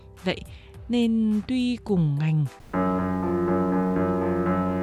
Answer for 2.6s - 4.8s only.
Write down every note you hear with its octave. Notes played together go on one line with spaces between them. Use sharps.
F#2
F#2
F3
F#2
F#2
F#2
F3
F#2